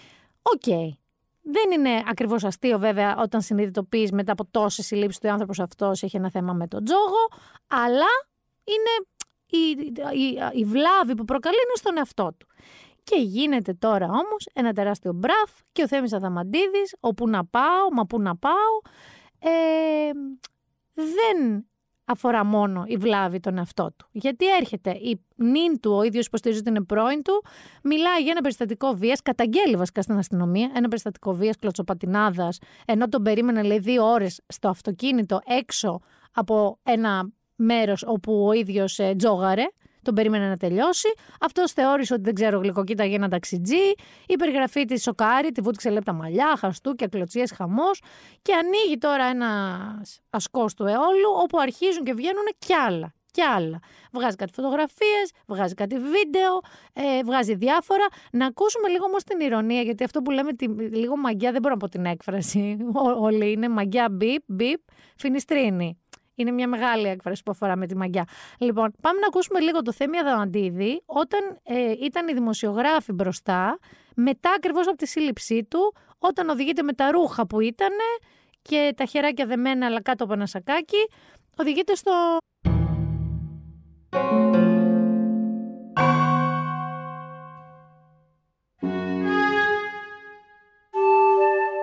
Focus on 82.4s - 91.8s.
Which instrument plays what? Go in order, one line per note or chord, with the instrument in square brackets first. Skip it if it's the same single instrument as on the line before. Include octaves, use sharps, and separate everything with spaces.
[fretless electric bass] D2 A2 D#3 E3
[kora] C4 C#4 F#4
[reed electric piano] A3
[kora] F3
[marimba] D#3 B3 [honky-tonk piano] C5 F#5 C#6
[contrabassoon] F#2 [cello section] F#4
[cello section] G#4
[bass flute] G4 [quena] A5
[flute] D5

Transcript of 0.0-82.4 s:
Οκ. Δεν είναι ακριβώς αστείο, βέβαια, όταν συνειδητοποιείς μετά από τόσες συλλήψεις ότι ο άνθρωπος αυτός έχει ένα θέμα με τον τζόγο, αλλά είναι η, η, η βλάβη που προκαλεί είναι στον εαυτό του. Και γίνεται τώρα όμως ένα τεράστιο μπραφ και ο Θέμης Αδαμαντίδης, όπου να πάω, μα πού να πάω, ε, δεν αφορά μόνο η βλάβη τον εαυτό του. Γιατί έρχεται η νυν του, ο ίδιος υποστηρίζει ότι είναι πρώην του, μιλάει για ένα περιστατικό βίας, καταγγέλει βασικά στην αστυνομία, ένα περιστατικό βίας κλωτσοπατινάδας, ενώ τον περίμενε λέει δύο ώρες στο αυτοκίνητο έξω από ένα μέρος όπου ο ίδιος ε, τζόγαρε, τον περίμενε να τελειώσει. Αυτός θεώρησε ότι δεν ξέρω, γλυκοκοίταγε ένα ταξιτζή. Η περιγραφή της σοκάρει, τη βούτυξε λεπτά μαλλιά, χαστούκια, κλωτσίες, χαμός. Και ανοίγει τώρα ένα ασκός του αιώλου, όπου αρχίζουν και βγαίνουν κι άλλα. Κι άλλα. Βγάζει κάτι φωτογραφίες, βγάζει κάτι βίντεο, ε, βγάζει διάφορα. Να ακούσουμε λίγο όμως την ηρωνία, γιατί αυτό που λέμε τη, λίγο μαγιά, δεν μπορώ να πω την έκφραση. Ό- Όλοι είναι μαγιά, μπιπ, μπιπ, φινιστρίνη. Είναι μια μεγάλη έκφραση που αφορά με τη μαγιά. Λοιπόν, πάμε να ακούσουμε λίγο το Θέμη Αδαμαντίδη όταν ε, ήταν οι δημοσιογράφοι μπροστά, μετά ακριβώς από τη σύλληψή του, όταν οδηγείται με τα ρούχα που ήταν και τα χεράκια δεμένα αλλά κάτω από ένα σακάκι, οδηγείται στο